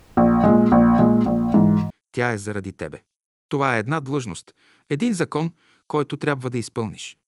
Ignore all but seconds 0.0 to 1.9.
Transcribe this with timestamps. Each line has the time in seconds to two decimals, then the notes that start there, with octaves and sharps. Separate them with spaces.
0.17 A#1
0.44 A#2 G#3
0.72 A#1
0.99 A#2 G#3
1.26 A#1
1.54 G#2 E3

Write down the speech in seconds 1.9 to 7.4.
тя е заради тебе. Това е една длъжност, един закон, който трябва да изпълниш.